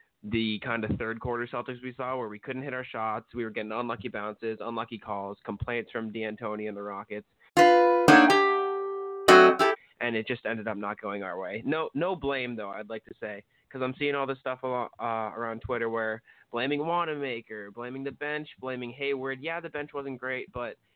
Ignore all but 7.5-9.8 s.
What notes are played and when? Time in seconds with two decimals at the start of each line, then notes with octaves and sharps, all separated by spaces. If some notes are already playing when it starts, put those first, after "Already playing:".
7.57 F4 B4
8.08 A3 A#3 D4 D#4 C#5 F#5
8.30 G4
9.28 F#3 A3 C4 F#4 D5 D#5
9.59 E4 G4 A4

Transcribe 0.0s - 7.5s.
the kind of third quarter Celtics we saw where we couldn't hit our shots, we were getting unlucky bounces, unlucky calls, complaints from D'Antoni and the Rockets,